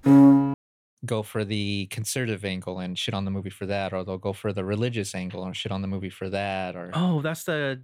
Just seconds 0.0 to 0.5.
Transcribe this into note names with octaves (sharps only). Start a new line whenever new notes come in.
C#3 C#4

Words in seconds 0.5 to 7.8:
go for the conservative angle and shit on the movie for that, or they'll go for the religious angle and shit on the movie for that, or oh, that's the